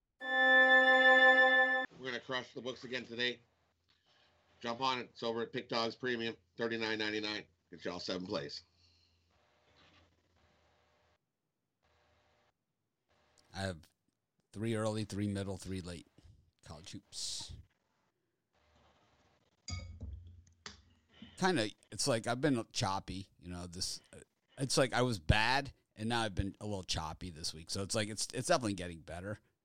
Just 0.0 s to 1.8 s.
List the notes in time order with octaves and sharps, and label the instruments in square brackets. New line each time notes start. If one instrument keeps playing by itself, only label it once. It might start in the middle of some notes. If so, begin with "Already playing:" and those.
[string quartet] C4 A6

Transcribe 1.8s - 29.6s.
We're gonna crush the books again today. Jump on it. It's over at Pick Dogs Premium, thirty nine ninety nine. Get y'all seven plays. I have three early, three middle, three late college hoops. Kind of it's like I've been choppy. You know, this uh, it's like I was bad, and now I've been a little choppy this week. So it's like it's it's definitely getting better.